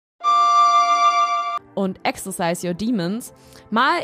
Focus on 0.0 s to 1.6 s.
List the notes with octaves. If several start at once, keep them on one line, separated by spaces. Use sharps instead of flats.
F5 D6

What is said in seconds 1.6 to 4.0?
und Exercise Your Demons, mal